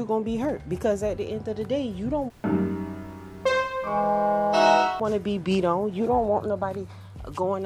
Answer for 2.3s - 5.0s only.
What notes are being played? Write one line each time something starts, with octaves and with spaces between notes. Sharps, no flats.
F#2 D#3 G3
C5
E3 G#3 C#6 D6
D#4 F#4 E5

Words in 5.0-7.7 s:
want to be beat on. You don't want nobody going